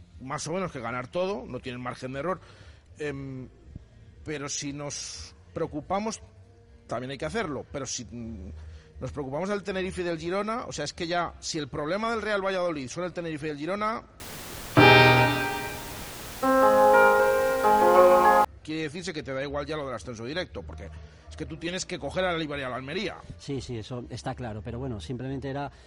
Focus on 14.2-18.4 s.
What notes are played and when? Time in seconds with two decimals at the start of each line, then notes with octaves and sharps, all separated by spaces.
14.77 E1 D#4 G4 G#4
16.43 C4
16.62 G#3
16.93 A#4
17.19 C5
17.64 G#3
17.81 F3
17.95 F3
18.25 G#4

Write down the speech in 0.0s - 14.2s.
más o menos que ganar todo, no tienen margen de error. Em, pero si nos preocupamos, también hay que hacerlo. Pero si mm, nos preocupamos del Tenerife y del Girona, o sea, es que ya, si el problema del Real Valladolid son el Tenerife y el Girona,